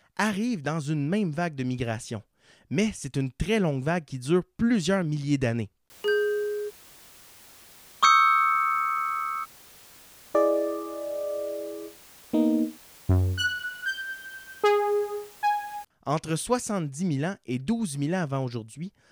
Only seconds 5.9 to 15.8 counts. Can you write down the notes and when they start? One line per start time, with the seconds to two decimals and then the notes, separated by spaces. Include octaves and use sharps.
6.04 G#4 G6
8.03 C#6 D#6 E6 G6 C#7
10.34 E4 G#4 D5 D#5
12.33 A#3 B3 D#4
13.09 F#2
13.38 F#6
13.86 G6
14.64 G#4
15.43 G#5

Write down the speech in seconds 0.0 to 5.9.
arrive dans une même vague de migration, mais c'est une très longue vague qui dure plusieurs milliers d'années.